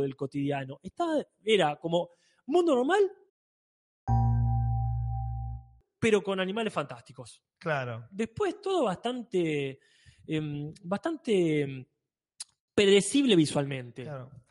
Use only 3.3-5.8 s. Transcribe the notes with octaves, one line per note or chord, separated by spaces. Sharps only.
B1 A#2 G5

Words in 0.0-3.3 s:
del cotidiano. Estaba, era como mundo normal,